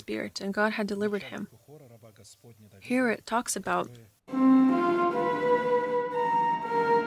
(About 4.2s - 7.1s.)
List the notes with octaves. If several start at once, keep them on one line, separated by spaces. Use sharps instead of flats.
C4
F4
B4
A#5
A#4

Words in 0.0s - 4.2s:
spirit, and God had delivered him. Here it talks about